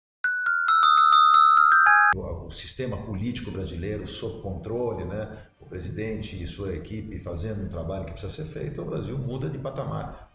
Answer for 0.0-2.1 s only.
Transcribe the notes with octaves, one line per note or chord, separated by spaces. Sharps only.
F#6
F6
E6
D#6
E6
D#6
E6
F6
G6
G#5 G#6